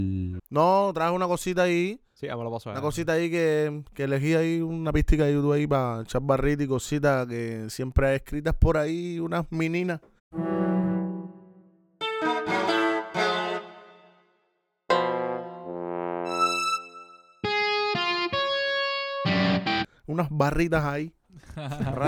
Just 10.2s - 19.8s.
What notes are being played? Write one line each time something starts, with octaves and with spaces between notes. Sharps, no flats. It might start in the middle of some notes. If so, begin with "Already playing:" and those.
E3 F#3 G3
A4
A#3 D#4
G#2 F#3 A#3
A2 E4 A4
F3 G#3 A3
B2 F3 C5 B5
F2
E6
G#4
F4
C#5
F#2 G3
E4 G5